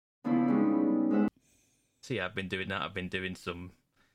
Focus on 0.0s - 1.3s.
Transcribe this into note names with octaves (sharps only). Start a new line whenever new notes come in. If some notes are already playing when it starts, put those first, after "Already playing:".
C#3 F3 B3 C#4 D4 E4
G3 G#3 C#4 D#4
G#3 D4 C5 E5 F#5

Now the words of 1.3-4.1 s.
so yeah, I've been doing that. I've been doing some